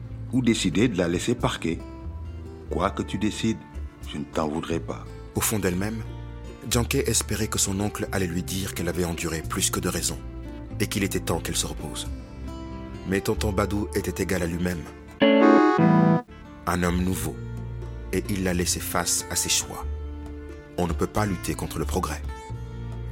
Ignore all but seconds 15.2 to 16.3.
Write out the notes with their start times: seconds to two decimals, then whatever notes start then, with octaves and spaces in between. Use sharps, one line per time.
15.22 A3 C#4 D4 C#5 D5
15.41 D#4 F4 F#4 G#4
15.78 A2 E3 G3 B3